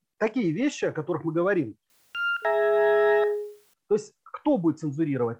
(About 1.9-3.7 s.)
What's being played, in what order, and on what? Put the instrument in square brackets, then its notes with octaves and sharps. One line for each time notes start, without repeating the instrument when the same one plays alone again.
[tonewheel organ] F6
[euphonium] G#4 [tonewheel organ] E5 G#5 A#5